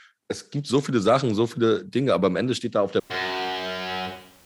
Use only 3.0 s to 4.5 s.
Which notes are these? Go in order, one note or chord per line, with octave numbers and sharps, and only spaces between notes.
F#2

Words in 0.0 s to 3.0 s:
Es gibt so viele Sachen, so viele Dinge, aber am Ende steht da auf der